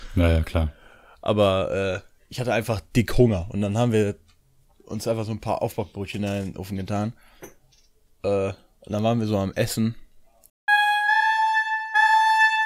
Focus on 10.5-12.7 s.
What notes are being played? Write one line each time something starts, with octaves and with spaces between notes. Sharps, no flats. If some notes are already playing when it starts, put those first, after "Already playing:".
G#5
A5
A5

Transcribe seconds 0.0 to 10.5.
Naja, klar. Aber äh, ich hatte einfach dick Hunger. Und dann haben wir uns einfach so ein paar Aufbackbrötchen in den Ofen getan. Äh, und dann waren wir so am Essen.